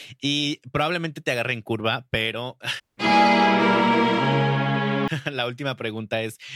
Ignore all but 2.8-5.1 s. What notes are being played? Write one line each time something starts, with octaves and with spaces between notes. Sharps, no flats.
B2 G3 A#3 E4 G#4
A#4
C#3 G#3 C#4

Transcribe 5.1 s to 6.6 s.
la última pregunta es,